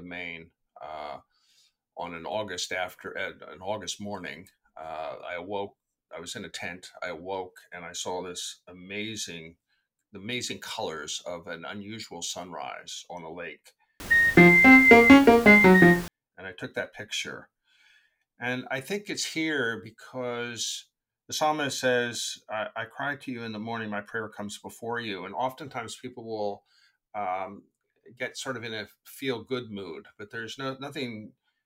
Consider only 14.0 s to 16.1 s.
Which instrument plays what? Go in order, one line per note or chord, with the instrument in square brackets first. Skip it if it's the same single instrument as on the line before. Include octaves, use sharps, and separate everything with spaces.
[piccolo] A#6
[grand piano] F3 [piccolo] C7
[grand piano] C4
A#3
C#4
A#3
[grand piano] G#3 [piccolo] C7
[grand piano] F#3
[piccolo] A#6
[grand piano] F3